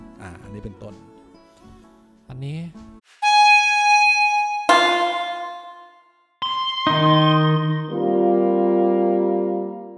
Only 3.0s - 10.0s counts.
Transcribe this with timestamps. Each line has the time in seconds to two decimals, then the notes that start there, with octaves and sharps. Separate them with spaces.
3.22 G#5
4.69 F4
6.42 C6
6.87 D#3 D#4
7.90 G3 A#3 C4 F4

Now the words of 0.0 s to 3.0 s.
อ่า อันนี้เป็นต้นอันนี้